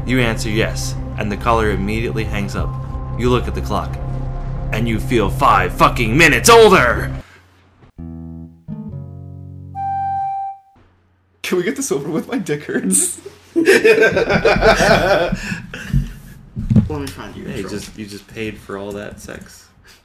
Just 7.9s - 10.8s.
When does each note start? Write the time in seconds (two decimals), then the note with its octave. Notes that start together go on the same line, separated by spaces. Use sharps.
7.98 E2
8.68 D#3 G#3 A3
8.88 F#2 C#3
9.75 G5